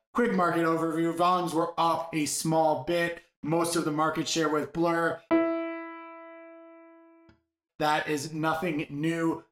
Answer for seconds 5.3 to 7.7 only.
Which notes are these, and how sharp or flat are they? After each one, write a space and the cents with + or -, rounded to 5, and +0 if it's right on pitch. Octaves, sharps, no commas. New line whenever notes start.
E4 +5